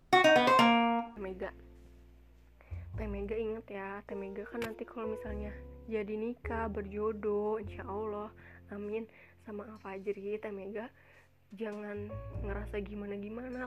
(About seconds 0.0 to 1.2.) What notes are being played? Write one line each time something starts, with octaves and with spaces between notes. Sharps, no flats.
F#4
D#4
B3
C5
A#3